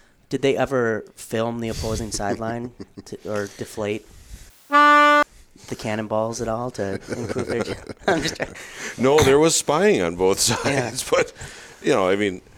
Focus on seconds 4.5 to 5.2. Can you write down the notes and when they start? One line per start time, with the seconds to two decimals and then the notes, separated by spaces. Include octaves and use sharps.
4.72 D4 D5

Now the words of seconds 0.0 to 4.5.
did they ever film the opposing sideline to, or deflate